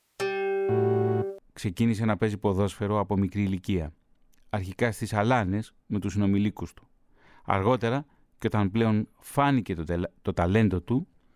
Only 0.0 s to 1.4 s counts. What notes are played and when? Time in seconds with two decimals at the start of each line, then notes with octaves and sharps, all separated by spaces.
0.20 G3
0.69 A2 F#4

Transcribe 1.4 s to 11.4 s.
ξεκίνησε να παίζει ποδόσφαιρο από μικρή ηλικία, αρχικά στις Αλάνες με τους συνομιλίκους του. Αργότερα και όταν πλέον φάνηκε το, το ταλέντο του,